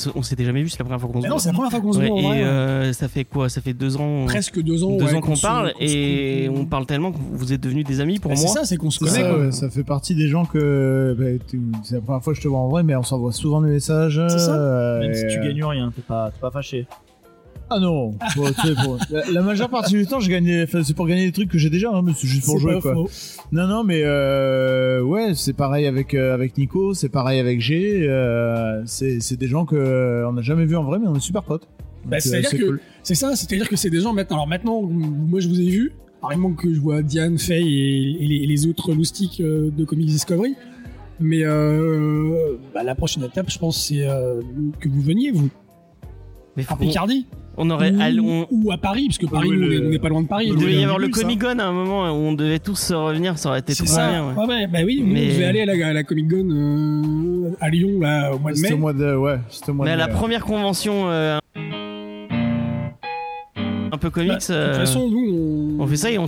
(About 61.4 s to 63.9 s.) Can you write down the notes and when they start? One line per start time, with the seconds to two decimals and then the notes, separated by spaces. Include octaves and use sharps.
61.56 D#3 G#3
61.71 G#3 D#4
62.30 F2 A#2 D3 A#3 D4
63.03 B4 G#5
63.56 G2 G3 G#3 A#3 D4